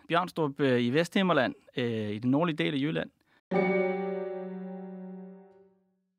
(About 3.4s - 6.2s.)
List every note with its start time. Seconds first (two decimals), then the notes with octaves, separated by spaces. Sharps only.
3.51 F#3 G3 G4 D5 C#7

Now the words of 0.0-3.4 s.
Bjørnstrup øh, i Vesthimmerland, øh, i den nordlige del af Jylland,